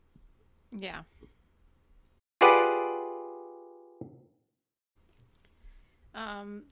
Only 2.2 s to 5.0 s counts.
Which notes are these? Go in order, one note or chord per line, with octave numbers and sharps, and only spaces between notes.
F4 G4 G#4 B4 D5 F#5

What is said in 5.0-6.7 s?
Um.